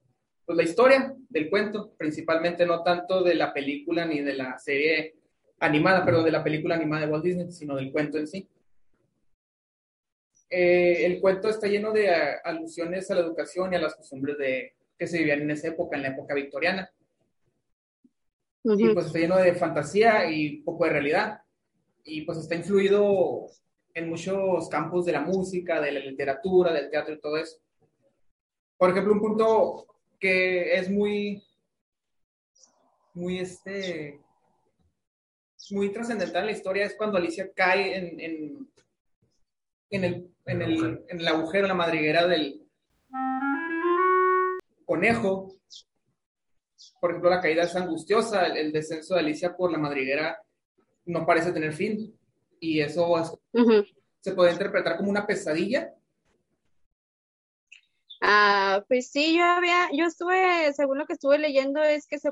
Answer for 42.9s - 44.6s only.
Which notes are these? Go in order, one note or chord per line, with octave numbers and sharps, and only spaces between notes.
C4
C#4
E4
E4
F4
F#4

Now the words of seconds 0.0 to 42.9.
pues, la historia del cuento, principalmente no tanto de la película ni de la serie animada, perdón, de la película animada de Walt Disney, sino del cuento en sí. Eh, el cuento está lleno de eh, alusiones a la educación y a las costumbres de, que se vivían en esa época, en la época victoriana. Y pues está lleno de fantasía y poco de realidad. Y pues está influido en muchos campos de la música, de la literatura, del teatro y todo eso. Por ejemplo, un punto que es muy, muy este, muy trascendental en la historia es cuando Alicia cae en, en, en el, en, el, en el agujero, en la madriguera del